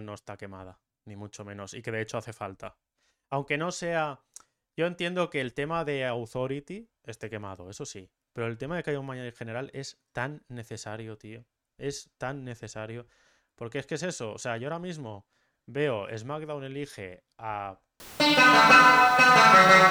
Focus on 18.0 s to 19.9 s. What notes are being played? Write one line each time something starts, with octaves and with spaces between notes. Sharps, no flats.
D4
B3
A3
B3
B3
A3
F#3
F#3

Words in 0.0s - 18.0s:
no está quemada, ni mucho menos, y que de hecho hace falta. Aunque no sea. Yo entiendo que el tema de Authority esté quemado, eso sí. Pero el tema de que haya un manager general es tan necesario, tío. Es tan necesario. Porque es que es eso. O sea, yo ahora mismo veo SmackDown elige a